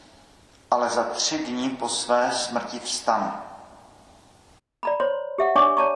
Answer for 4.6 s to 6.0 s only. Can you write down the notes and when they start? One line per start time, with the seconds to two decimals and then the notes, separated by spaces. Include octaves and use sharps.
4.83 D5 A#5 B5
5.00 C5 C#5 C6
5.38 G4 E5 F#5
5.56 D4 C#5 D5 G#5 C#6 D6
5.77 C#5 D5 A5 A#5 C#6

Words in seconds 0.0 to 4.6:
Ale za tři dny po své smrti vstane.